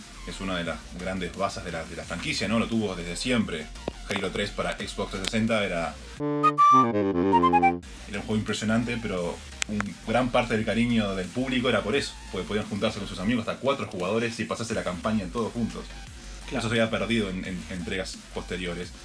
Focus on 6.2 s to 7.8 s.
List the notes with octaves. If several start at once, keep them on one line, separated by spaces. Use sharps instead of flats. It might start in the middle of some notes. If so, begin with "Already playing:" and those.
Already playing: D3
D#6
D6
C3
A#2
G#2
G2
F2
G2
F2 A#5
C6
G#5
G5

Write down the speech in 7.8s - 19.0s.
era un juego impresionante, pero un gran parte del cariño del público era por eso. Porque podían juntarse con sus amigos hasta cuatro jugadores y pasarse la campaña todos juntos. Claro. Eso se había perdido en, en entregas posteriores.